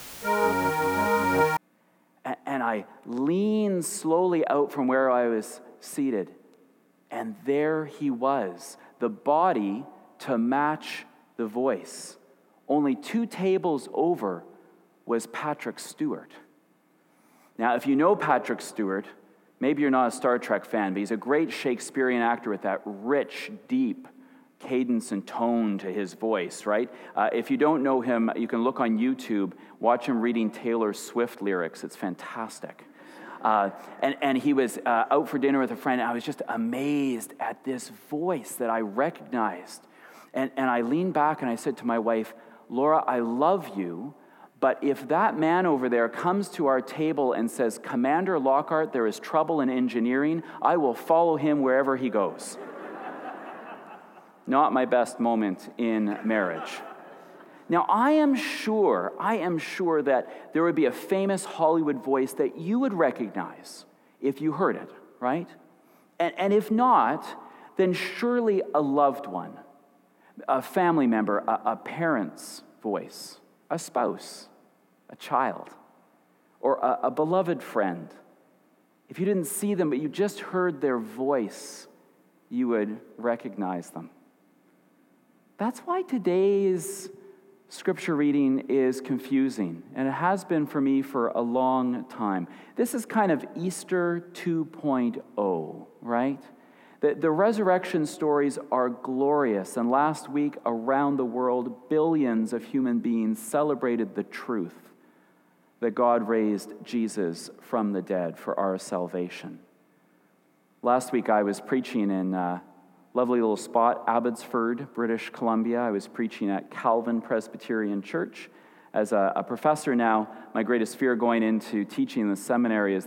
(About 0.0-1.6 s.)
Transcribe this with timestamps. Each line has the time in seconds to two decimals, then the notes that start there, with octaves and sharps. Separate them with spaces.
0.23 G#3 A#4
0.41 F#2
0.60 D#3
0.78 F#2
0.96 G#3
1.13 F#2
1.32 D#3